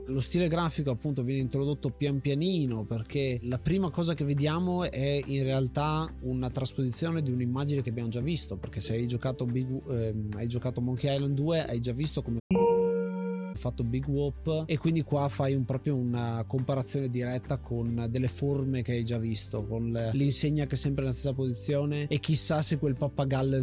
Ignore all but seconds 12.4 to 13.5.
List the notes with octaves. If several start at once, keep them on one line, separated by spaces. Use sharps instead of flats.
F#3 A#4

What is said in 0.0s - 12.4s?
Lo stile grafico, appunto, viene introdotto pian pianino perché la prima cosa che vediamo è in realtà una trasposizione di un'immagine che abbiamo già visto. Perché se hai giocato, Big, eh, hai giocato Monkey Island 2, hai già visto come